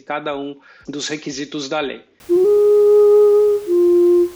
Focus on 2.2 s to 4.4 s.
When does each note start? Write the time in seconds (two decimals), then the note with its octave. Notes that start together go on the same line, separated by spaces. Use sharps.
2.29 F4
2.37 F#4
2.45 G#4
3.67 F4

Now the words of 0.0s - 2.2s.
cada um dos requisitos da lei.